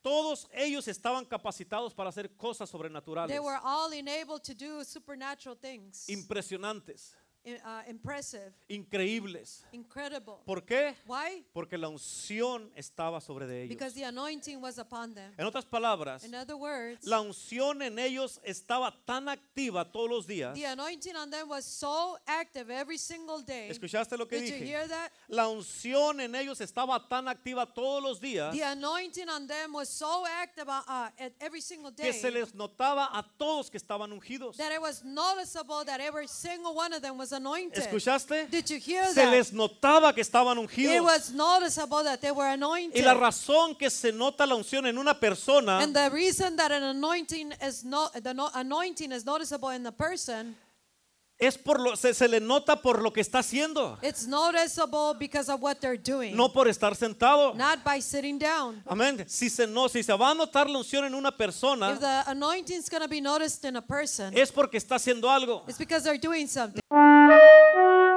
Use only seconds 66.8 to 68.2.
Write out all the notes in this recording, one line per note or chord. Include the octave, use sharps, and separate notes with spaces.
D4
D#5
F#4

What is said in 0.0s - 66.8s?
Todos ellos estaban capacitados para hacer cosas sobrenaturales, They were all enabled to do supernatural things, impresionantes, uh, impressive, increíbles. incredible. ¿Por qué? Why? Porque la unción estaba sobre de ellos. Because the anointing was upon them. En otras palabras, In other words, la unción en ellos estaba tan activa todos los días. the anointing on them was so active every single day. ¿Escuchaste lo que Did you dije? hear that? La unción en ellos estaba tan activa todos los días The anointing on them was so active uh, uh, at every single que day se les notaba a todos que estaban ungidos. that it was noticeable that every single one of them was anointed. ¿Escuchaste? Did you hear Se that? les notaba que estaban It ungidos. was noticeable that they were Y anointed. la razón que se nota la unción en una persona And the reason that an anointing is not the no, anointing is noticeable in the person, es por lo se, se le nota por lo que está haciendo, it's noticeable because of what they're doing, no por estar sentado. not by sitting down. Amén. Si se no, si se va a notar la unción en una persona If the anointing is going to be noticed in a person, es porque está haciendo algo. it's because they're doing something.